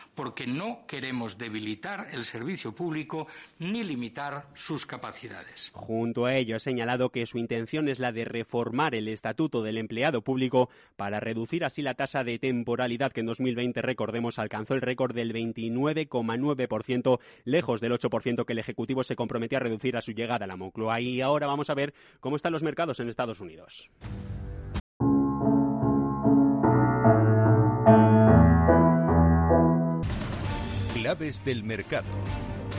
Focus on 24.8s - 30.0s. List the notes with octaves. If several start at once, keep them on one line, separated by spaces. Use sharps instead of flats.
C#2
C#3 A3
C#2
C#3 A3
B1
A2 A3
B1
A2 A3
E2
E3 B3 E4
E2
E3 B3 E4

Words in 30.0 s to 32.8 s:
Claves del mercado.